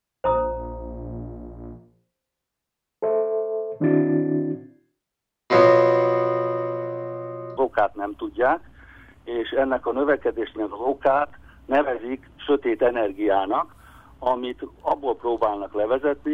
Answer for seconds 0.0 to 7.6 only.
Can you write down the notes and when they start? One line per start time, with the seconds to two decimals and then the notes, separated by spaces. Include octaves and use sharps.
0.24 A#1 C5 A#5 D#6
3.02 A4 C5 E5
3.80 D#3 C4 D4 E4 F#4 A6
5.50 B2 F3 F#3 B3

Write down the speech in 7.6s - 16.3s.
okát nem tudják, és ennek a növekedésnek az okát nevezik sötét energiának, amit abból próbálnak levezetni,